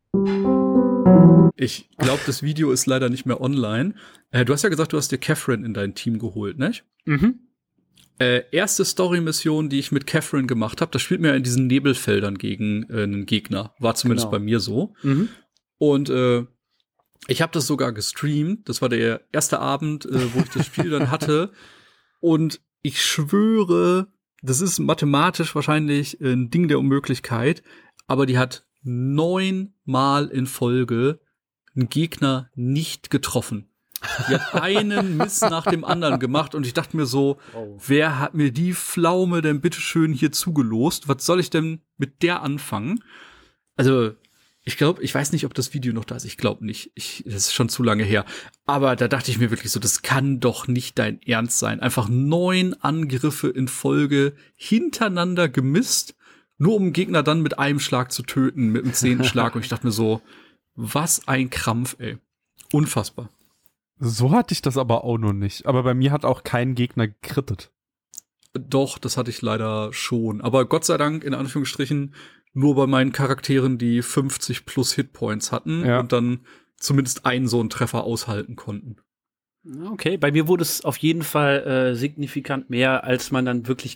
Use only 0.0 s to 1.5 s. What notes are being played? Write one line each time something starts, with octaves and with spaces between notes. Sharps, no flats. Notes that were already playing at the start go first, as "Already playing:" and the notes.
G3
C4
B3
F#3
E3
F#3
G3